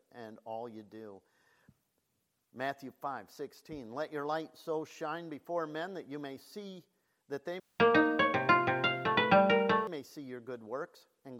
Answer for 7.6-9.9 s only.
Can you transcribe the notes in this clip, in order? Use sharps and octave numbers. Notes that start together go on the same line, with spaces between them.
A#3
D#4
C#5
C3
F4
C3
F5
A3
B4
G3
A#4
A3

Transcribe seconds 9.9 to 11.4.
may see your good works and